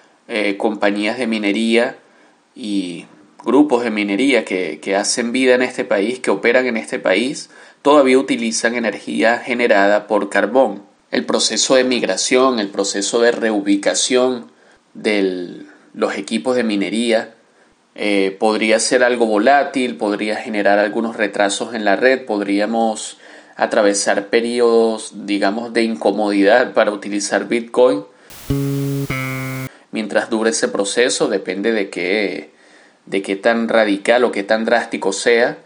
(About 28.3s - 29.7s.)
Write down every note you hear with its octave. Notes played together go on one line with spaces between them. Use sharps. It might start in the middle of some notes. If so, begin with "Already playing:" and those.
C#3
C3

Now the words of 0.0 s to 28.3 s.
eh, compañías de minería y grupos de minería que, que hacen vida en este país, que operan en este país, todavía utilizan energía generada por carbón. El proceso de migración, el proceso de reubicación de los equipos de minería eh, podría ser algo volátil, podría generar algunos retrasos en la red, podríamos atravesar periodos, digamos, de incomodidad para utilizar Bitcoin